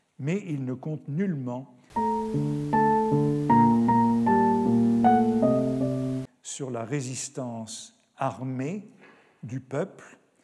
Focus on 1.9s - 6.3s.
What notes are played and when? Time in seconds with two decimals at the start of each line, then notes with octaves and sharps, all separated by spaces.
1.96 A3 A#5
2.34 D3
2.73 A3 A5
3.11 D3
3.49 A#2 A#5
3.88 A#2 A#5
4.26 G3 A5
4.65 A#2
5.03 A3 F#5
5.42 C3 D#5
5.80 C3 D5